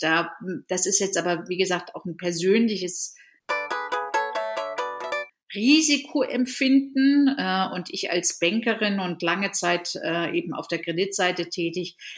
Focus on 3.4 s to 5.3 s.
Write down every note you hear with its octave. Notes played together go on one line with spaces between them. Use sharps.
D3 B4 D5
D3 G#4 B4
C#3 G#4 B4
B3 A4 C#5
A3 C#5 E5
D3 C#5 E5
B2 B4 D5
B2 E5
D5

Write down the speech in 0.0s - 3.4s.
Da, das ist jetzt aber, wie gesagt, auch ein persönliches